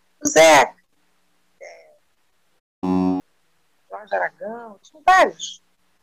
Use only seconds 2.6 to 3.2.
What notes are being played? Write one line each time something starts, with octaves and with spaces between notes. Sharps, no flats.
F#2